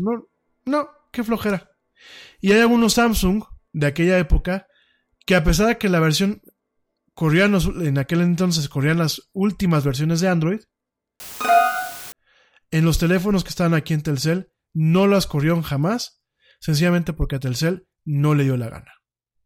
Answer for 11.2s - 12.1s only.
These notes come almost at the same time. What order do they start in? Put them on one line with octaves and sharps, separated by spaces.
D#6 F#5 F5